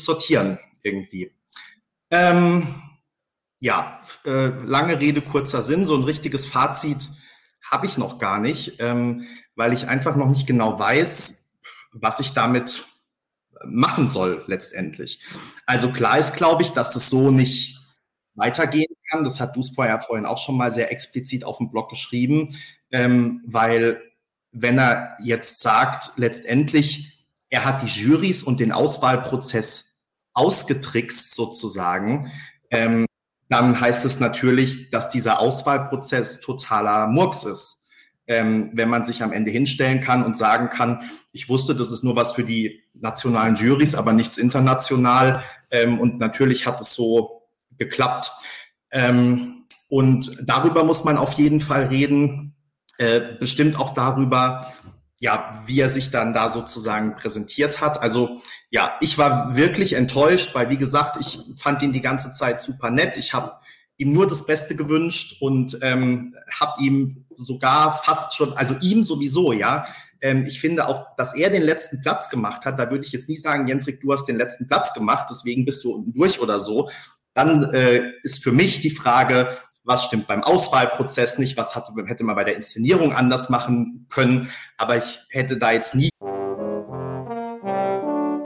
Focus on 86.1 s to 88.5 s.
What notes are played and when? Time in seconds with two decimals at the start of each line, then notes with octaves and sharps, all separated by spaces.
86.22 G2 B2 G4
86.56 E2 G#2 G#3 E4 C#5
86.88 F2 C3
87.26 A#3
87.63 A2 C3 G3
88.01 F#3 A3 D4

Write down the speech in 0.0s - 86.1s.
sortieren irgendwie. Ähm, ja, äh, lange Rede, kurzer Sinn. So ein richtiges Fazit habe ich noch gar nicht, ähm, weil ich einfach noch nicht genau weiß, was ich damit machen soll letztendlich. Also klar ist, glaube ich, dass es so nicht weitergehen kann. Das hat Duspoy ja vorhin auch schon mal sehr explizit auf dem Blog geschrieben ähm, weil wenn er jetzt sagt, letztendlich, er hat die Jurys und den Auswahlprozess ausgetrickst sozusagen, ähm, dann heißt es natürlich, dass dieser Auswahlprozess totaler Murks ist. Ähm, wenn man sich am Ende hinstellen kann und sagen kann, ich wusste, das ist nur was für die nationalen Jurys, aber nichts international. Ähm, und natürlich hat es so geklappt. Ähm, und darüber muss man auf jeden Fall reden, äh, bestimmt auch darüber, ja, wie er sich dann da sozusagen präsentiert hat. Also ja, ich war wirklich enttäuscht, weil wie gesagt, ich fand ihn die ganze Zeit super nett. Ich habe ihm nur das Beste gewünscht und ähm, habe ihm sogar fast schon, also ihm sowieso, ja. Ähm, ich finde auch, dass er den letzten Platz gemacht hat. Da würde ich jetzt nicht sagen, Jendrik, du hast den letzten Platz gemacht, deswegen bist du durch oder so. Dann äh, ist für mich die Frage, was stimmt beim Auswahlprozess nicht, was hatte, hätte man bei der Inszenierung anders machen können. Aber ich hätte da jetzt nie